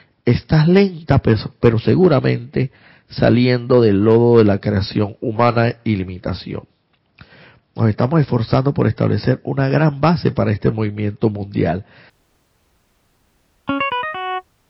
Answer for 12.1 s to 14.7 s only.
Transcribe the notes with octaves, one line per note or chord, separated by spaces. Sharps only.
C#4
C#5
B4
D#5
F#4